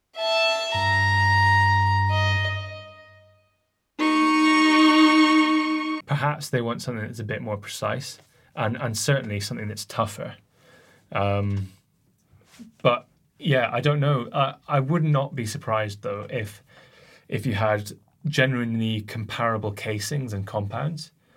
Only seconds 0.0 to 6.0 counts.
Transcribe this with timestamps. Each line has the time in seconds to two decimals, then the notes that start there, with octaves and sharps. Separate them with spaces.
0.17 E5 A5
0.74 G2 A#5
2.11 D#5
3.99 D#4 C#6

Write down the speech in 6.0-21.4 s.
Perhaps they want something that's a bit more precise and, and certainly something that's tougher. Um, but yeah, I don't know. I, I would not be surprised though if if you had genuinely comparable casings and compounds.